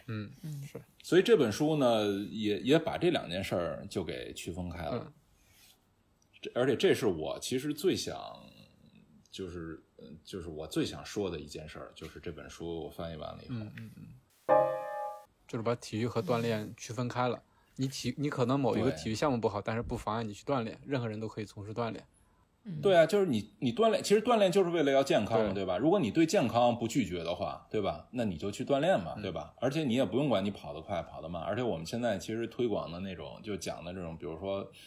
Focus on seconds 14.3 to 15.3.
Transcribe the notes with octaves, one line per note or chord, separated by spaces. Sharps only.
C5 D5 D#5 G#5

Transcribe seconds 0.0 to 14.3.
嗯嗯是，所以这本书呢，也也把这两件事儿就给区分开了。这而且这是我其实最想，就是嗯，就是我最想说的一件事儿，就是这本书我翻译完了以后嗯嗯，